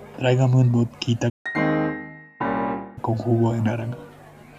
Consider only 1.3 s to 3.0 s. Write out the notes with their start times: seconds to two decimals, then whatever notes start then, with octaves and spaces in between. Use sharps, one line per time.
1.46 A#6
1.55 D#2 D#3 G#3 C4 D#4 C7
2.40 C2 A#2 G3 C#4